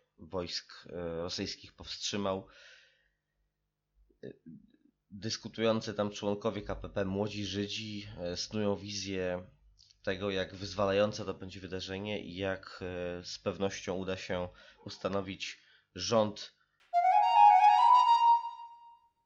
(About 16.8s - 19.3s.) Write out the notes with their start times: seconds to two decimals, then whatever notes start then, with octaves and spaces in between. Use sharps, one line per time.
16.93 F5
17.03 F#5
17.12 G#5
17.21 A#5
17.36 G#5
17.50 F#5
17.59 G#5
17.68 A#5
17.78 B5
17.93 A#5
18.07 A#5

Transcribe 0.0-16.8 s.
wojsk y, rosyjskich powstrzymał. Dyskutujący tam członkowie KPP, młodzi Żydzi, snują wizję tego, jak wyzwalające to będzie wydarzenie i jak e, z pewnością uda się ustanowić rząd